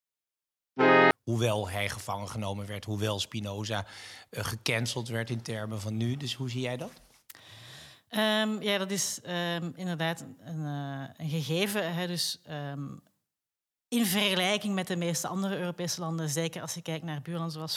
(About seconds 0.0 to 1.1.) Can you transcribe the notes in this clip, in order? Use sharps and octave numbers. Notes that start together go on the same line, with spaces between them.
C3 F3 C4 D#4 G#4